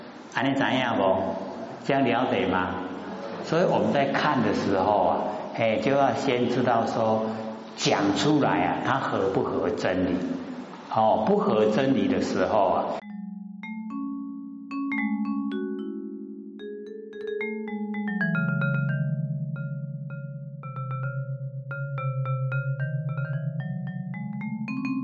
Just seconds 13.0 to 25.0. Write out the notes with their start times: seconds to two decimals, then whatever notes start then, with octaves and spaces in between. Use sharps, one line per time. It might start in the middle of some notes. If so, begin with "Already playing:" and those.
13.02 G#3
13.10 F#3
13.63 A3
13.90 C#4
14.71 C#4
14.92 A3
14.98 G#3
15.25 C#4
15.52 F#4
15.79 E4
16.59 G#4
16.87 A4
17.13 G#4
17.21 A4
17.27 G#4
17.41 A3
17.68 G#3
17.94 G#3
18.08 F#3
18.21 E3
18.35 C#3
18.49 C#3
18.62 C#3
18.75 C#3
18.89 D#3
19.56 C#3
20.10 C#3
20.63 C3
20.77 C3
20.91 C3
21.04 C#3
21.71 C#3
21.98 C3
22.26 C3
22.52 C#3
22.80 D#3
23.09 C3
23.18 C#3
23.25 D#3
23.33 E3
23.60 F#3
23.87 F#3
24.14 G#3
24.33 G#3
24.41 A3
24.68 C4
24.77 C#4
24.85 C4